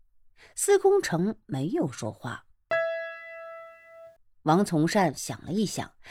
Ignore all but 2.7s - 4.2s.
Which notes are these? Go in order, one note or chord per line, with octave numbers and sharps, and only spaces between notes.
E5 G#6